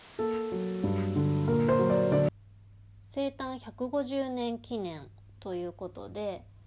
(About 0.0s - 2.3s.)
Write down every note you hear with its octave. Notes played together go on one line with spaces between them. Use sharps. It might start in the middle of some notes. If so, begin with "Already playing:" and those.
A#3 A4
F#3
G2
D3
A#2 A#4
C5
F#3
D5
D3 D5